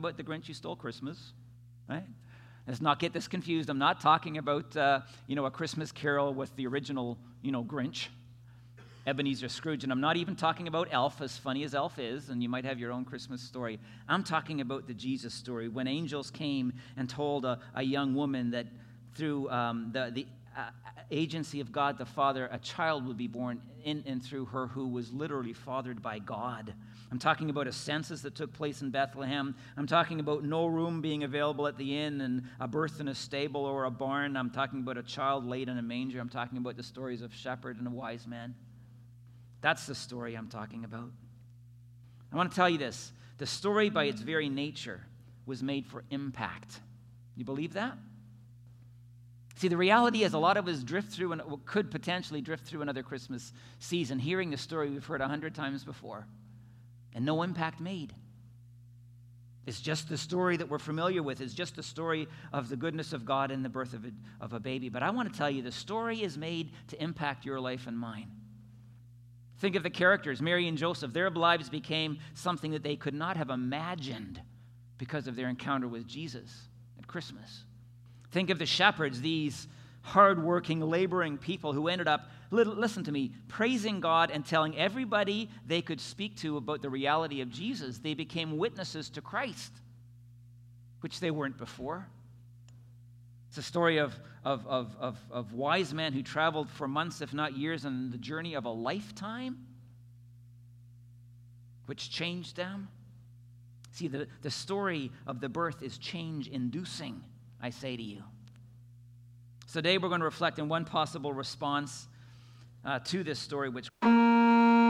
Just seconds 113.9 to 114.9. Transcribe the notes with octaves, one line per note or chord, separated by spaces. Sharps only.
A#3